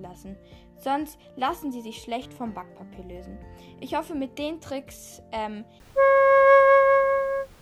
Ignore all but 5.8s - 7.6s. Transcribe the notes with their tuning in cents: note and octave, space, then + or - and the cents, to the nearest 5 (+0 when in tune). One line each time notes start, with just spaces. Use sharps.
C#5 -30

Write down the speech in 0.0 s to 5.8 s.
lassen. Sonst lassen sie sich schlecht vom Backpapier lösen. Ich hoffe, mit den Tricks ähm,